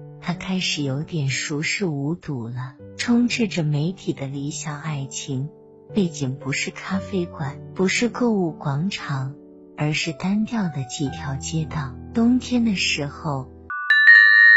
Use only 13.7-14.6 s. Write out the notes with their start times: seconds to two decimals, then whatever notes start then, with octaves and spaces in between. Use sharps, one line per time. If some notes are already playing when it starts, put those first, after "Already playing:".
Already playing: D6 F#6
13.90 A6
14.07 A#6
14.15 A6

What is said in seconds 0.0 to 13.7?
他开始有点熟视无睹了，充斥着媒体的理想爱情背景不是咖啡馆，不是购物广场，而是单调的几条街道。冬天的时候，